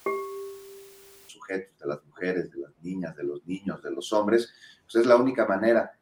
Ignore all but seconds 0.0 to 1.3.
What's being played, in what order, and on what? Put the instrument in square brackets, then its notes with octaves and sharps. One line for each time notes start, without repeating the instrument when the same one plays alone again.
[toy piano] G4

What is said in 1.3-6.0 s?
sujetos, de las mujeres, de las niñas, de los niños, de los hombres, pues es la única manera